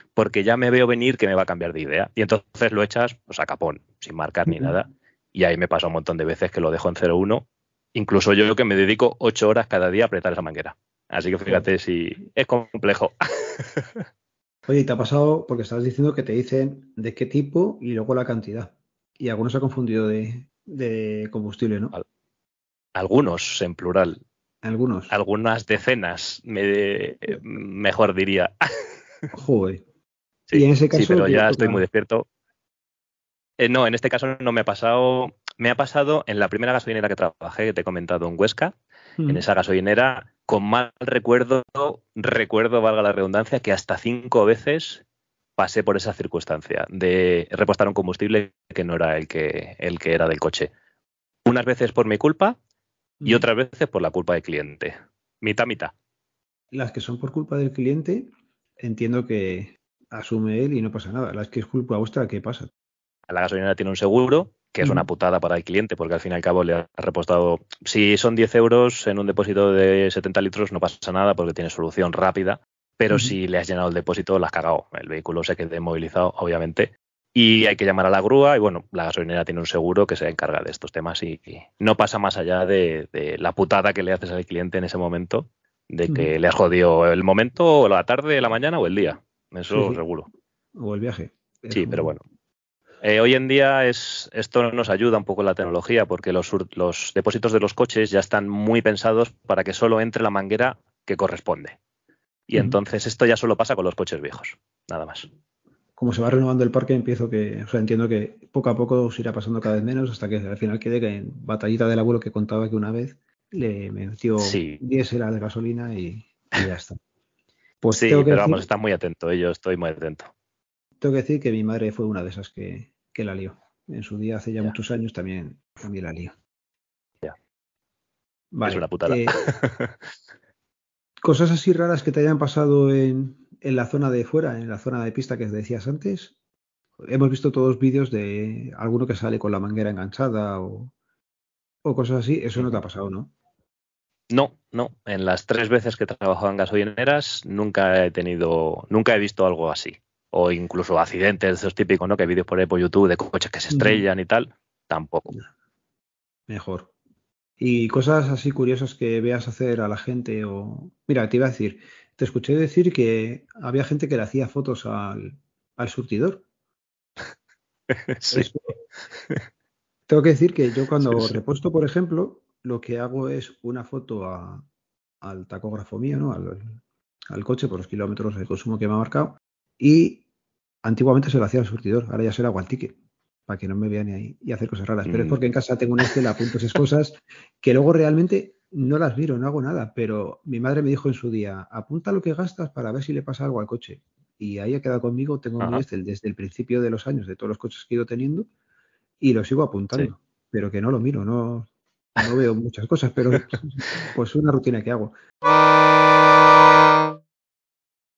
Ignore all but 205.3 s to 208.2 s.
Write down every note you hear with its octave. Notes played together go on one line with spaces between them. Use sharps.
D#3 B4 D5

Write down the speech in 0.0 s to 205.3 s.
porque ya me veo venir que me va a cambiar de idea. Y entonces lo echas pues, a capón, sin marcar ni nada. Y ahí me pasa un montón de veces que lo dejo en 0,1. Incluso yo que me dedico ocho horas cada día a apretar esa manguera. Así que fíjate si es complejo. Oye, te ha pasado porque estabas diciendo que te dicen de qué tipo y luego la cantidad. Y algunos se ha confundido de, combustible, ¿no? Algunos, en plural. Algunos. Algunas decenas, me, mejor diría. Joder. Sí, y en ese caso. Sí, pero ya estoy muy despierto. Eh, no, en este caso no me ha pasado. Me ha pasado en la primera gasolinera que trabajé, que te he comentado en Huesca. En esa gasolinera con mal recuerdo, recuerdo, valga la redundancia, que hasta cinco veces pasé por esa circunstancia de repostar un combustible que no era el que, el que era del coche. Unas veces por mi culpa y otras veces por la culpa del cliente. Mitad, mitad. Las que son por culpa del cliente, entiendo que asume él y no pasa nada. Las que es culpa vuestra, ¿qué pasa? La gasolinera tiene un seguro, que es una putada para el cliente, porque al fin y al cabo le ha repostado. Si son 10 euros en un depósito de 70 litros, no pasa nada porque tiene solución rápida. Pero si le has llenado el depósito, lo has cagado. El vehículo se queda movilizado, obviamente. Y hay que llamar a la grúa. Y bueno, la gasolinera tiene un seguro que se encarga de estos temas y, no pasa más allá de, la putada que le haces al cliente en ese momento, de que le has jodido el momento, o la tarde, la mañana o el día. Eso seguro. O el viaje. Sí, pero bueno. Eh, hoy en día es, esto nos ayuda un poco la tecnología porque los, depósitos de los coches ya están muy pensados para que solo entre la manguera que corresponde. Y entonces esto ya solo pasa con los coches viejos, nada más. Como se va renovando el parque, empiezo que, o sea, entiendo que poco a poco se irá pasando cada vez menos hasta que al final quede que en batallita del abuelo que contaba que una vez le metió sí. diésel de gasolina y, ya está. Pues sí, pero vamos, está muy atento, yo estoy muy atento tengo que decir que mi madre fue una de esas que, la lió. En su día, hace ya, muchos años, también, también la lió. Ya. es una putada. Eh, cosas así raras que te hayan pasado en, la zona de fuera, en la zona de pista que decías antes. Hemos visto todos vídeos de alguno que sale con la manguera enganchada o, o cosas así. Eso no te ha pasado, ¿no? No, no. En las tres veces que he trabajado en gasolineras nunca he tenido, nunca he visto algo así o incluso accidentes, esos típicos, ¿no? Que hay vídeos por ahí por YouTube de coches que se estrellan y tal, tampoco. Mejor. Y cosas así curiosas que veas hacer a la gente o... Mira, te iba a decir, te escuché decir que había gente que le hacía fotos al, surtidor. sí. Tengo que decir que yo cuando repuesto, por ejemplo, lo que hago es una foto al tacógrafo mío, ¿no? Al, al, coche por los kilómetros de consumo que me ha marcado y antiguamente se lo hacía al surtidor, ahora ya se lo hago al ticket, para que no me vean ahí y hacer cosas raras. Pero es mm. porque en casa tengo un Excel, apunto esas cosas que luego realmente no las miro, no hago nada. Pero mi madre me dijo en su día, apunta lo que gastas para ver si le pasa algo al coche. Y ahí ha quedado conmigo, tengo un Excel desde el principio de los años de todos los coches que he ido teniendo y lo sigo apuntando, pero que no lo miro, no, no veo muchas cosas, pero pues es una rutina que hago.